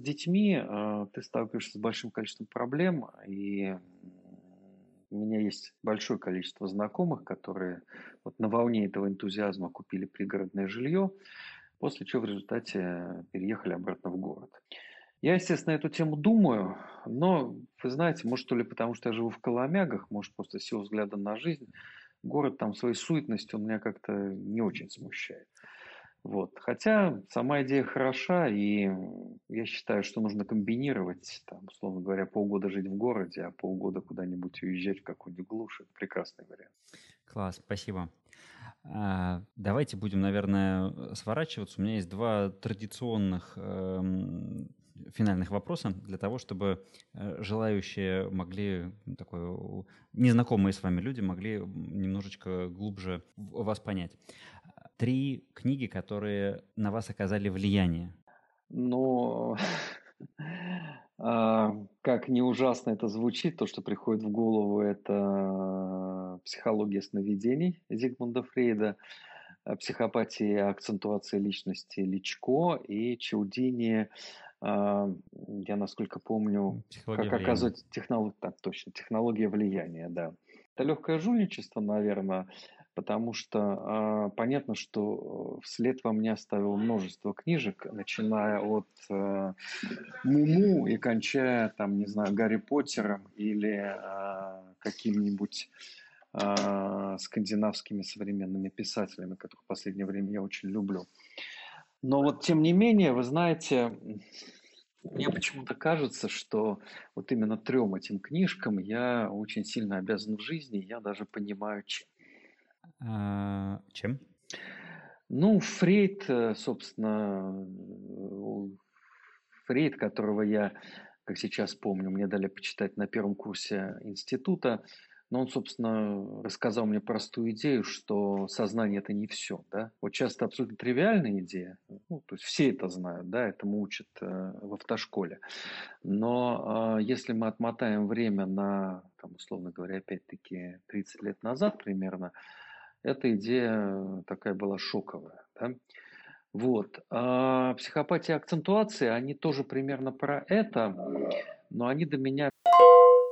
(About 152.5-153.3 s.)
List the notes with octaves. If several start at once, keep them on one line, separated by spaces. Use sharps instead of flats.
F5
C6
B4